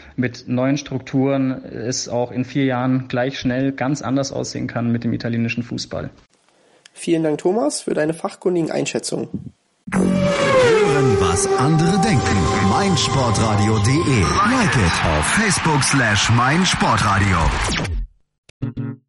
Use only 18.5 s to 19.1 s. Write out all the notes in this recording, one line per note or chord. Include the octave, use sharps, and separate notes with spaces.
A#2 C#3
A#2 C#3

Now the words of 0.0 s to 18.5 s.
mit neuen Strukturen es auch in vier Jahren gleich schnell ganz anders aussehen kann mit dem italienischen Fußball. Vielen Dank, Thomas, für deine fachkundigen Einschätzungen. Hören, was andere denken. meinsportradio.de. Like it auf Facebook slash meinsportradio.